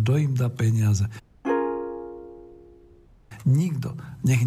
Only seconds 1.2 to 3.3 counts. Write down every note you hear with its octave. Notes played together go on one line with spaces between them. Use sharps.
C#4 F4 G#4 A#4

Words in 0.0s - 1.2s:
kto im dá peniaze?